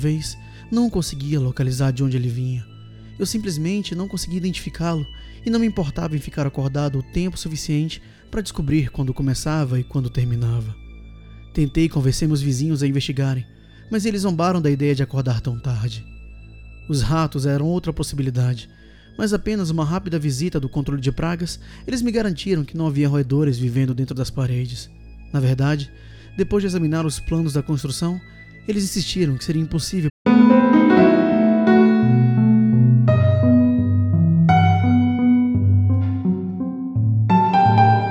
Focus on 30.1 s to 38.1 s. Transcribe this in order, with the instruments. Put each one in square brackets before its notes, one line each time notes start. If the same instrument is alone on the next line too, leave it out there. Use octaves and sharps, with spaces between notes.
[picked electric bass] A3 [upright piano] B3
[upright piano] C4
[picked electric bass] A3
[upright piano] D#4
F#4
[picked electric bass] F#3 [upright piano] E4
[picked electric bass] A3
[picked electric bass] A3 [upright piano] F#4
[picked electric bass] B2
A3
B2
[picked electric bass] G2 [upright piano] D#5
[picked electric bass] B3
G2
E3
[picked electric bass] G2 [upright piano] F#5
[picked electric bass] B3
B3
G2
C4
F#3
C4
A2
[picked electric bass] F#3 [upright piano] A5
[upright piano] G5
[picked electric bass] A2
[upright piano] G5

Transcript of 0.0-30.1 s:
vez, não conseguia localizar de onde ele vinha. Eu simplesmente não conseguia identificá-lo e não me importava em ficar acordado o tempo suficiente para descobrir quando começava e quando terminava. Tentei convencer meus vizinhos a investigarem, mas eles zombaram da ideia de acordar tão tarde. Os ratos eram outra possibilidade, mas apenas uma rápida visita do controle de pragas, eles me garantiram que não havia roedores vivendo dentro das paredes. Na verdade, depois de examinar os planos da construção, eles insistiram que seria impossível